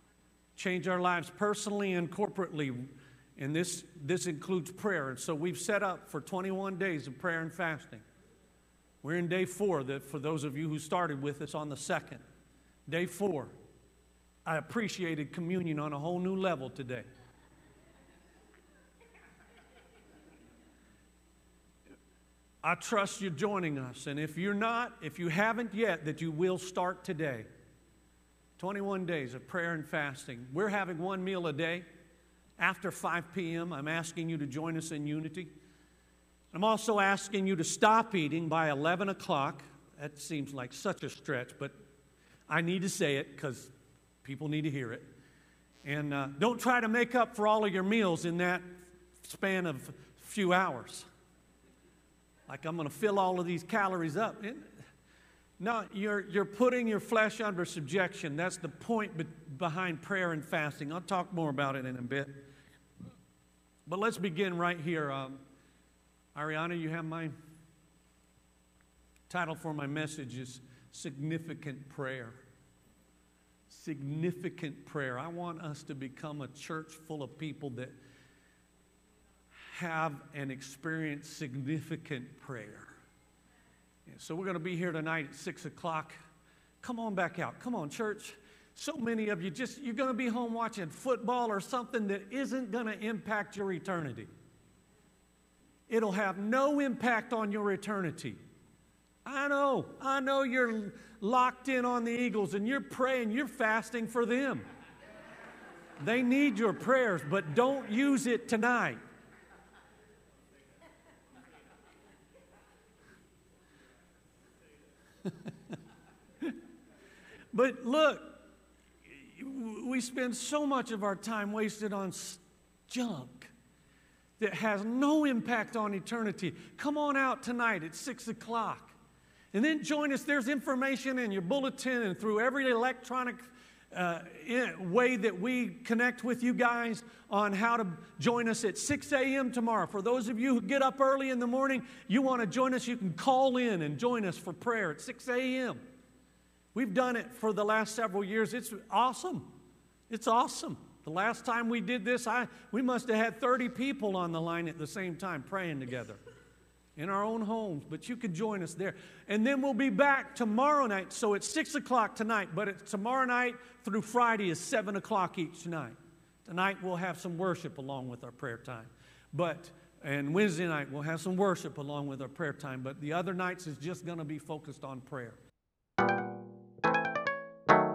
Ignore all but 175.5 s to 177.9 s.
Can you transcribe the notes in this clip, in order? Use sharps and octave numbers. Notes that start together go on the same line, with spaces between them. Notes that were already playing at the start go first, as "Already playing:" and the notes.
A#2 G3 B3 F#5
G5
F#5
E3 A3 C4 G#5
G#5
G5
D5
C#5
D#3 F#3 A3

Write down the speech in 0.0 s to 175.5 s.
change our lives personally and corporately. And this, this includes prayer. And so we've set up for 21 days of prayer and fasting. We're in day four, that for those of you who started with us on the second. Day four. I appreciated communion on a whole new level today. I trust you're joining us. And if you're not, if you haven't yet, that you will start today. 21 days of prayer and fasting. We're having one meal a day. After 5 p.m., I'm asking you to join us in unity. I'm also asking you to stop eating by 11 o'clock. That seems like such a stretch, but I need to say it because people need to hear it. And uh, don't try to make up for all of your meals in that span of a few hours. Like I'm going to fill all of these calories up. No, you're, you're putting your flesh under subjection. That's the point be- behind prayer and fasting. I'll talk more about it in a bit. But let's begin right here. Um, Ariana, you have my title for my message is Significant Prayer. Significant prayer. I want us to become a church full of people that have and experience significant prayer. So we're going to be here tonight at 6 o'clock. Come on back out. Come on, church. So many of you just, you're going to be home watching football or something that isn't going to impact your eternity. It'll have no impact on your eternity. I know, I know you're locked in on the Eagles and you're praying, you're fasting for them. They need your prayers, but don't use it tonight. but look, we spend so much of our time wasted on junk that has no impact on eternity. Come on out tonight at 6 o'clock. And then join us. There's information in your bulletin and through every electronic uh, way that we connect with you guys on how to join us at 6 a.m. tomorrow. For those of you who get up early in the morning, you want to join us, you can call in and join us for prayer at 6 a.m. We've done it for the last several years. It's awesome. It's awesome. The last time we did this, I, we must have had 30 people on the line at the same time praying together in our own homes, but you can join us there. And then we'll be back tomorrow night. So it's 6 o'clock tonight, but it's tomorrow night through Friday is 7 o'clock each night. Tonight we'll have some worship along with our prayer time. But and Wednesday night we'll have some worship along with our prayer time, but the other nights is just going to be focused on prayer,